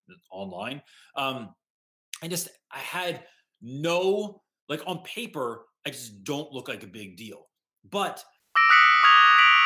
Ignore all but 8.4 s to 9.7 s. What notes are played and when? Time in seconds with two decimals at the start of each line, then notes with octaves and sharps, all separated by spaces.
8.55 D6 E6 A#6 D7
8.69 D#6 F#6 B6 C#7 F#7
9.03 C#6 D#6 F6 G#6 F7
9.38 B6 D7 F7 F#7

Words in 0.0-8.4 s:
online. Um, I just I had no like on paper, I just don't look like a big deal. But